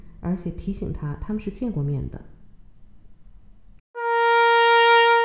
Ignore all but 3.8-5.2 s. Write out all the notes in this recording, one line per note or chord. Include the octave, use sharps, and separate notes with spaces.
A#4